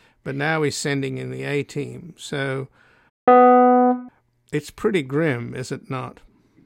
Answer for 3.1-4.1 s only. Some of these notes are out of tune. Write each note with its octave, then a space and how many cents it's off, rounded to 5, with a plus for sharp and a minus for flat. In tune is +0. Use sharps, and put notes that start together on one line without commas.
B3 +15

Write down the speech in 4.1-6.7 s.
it's pretty grim, is it not?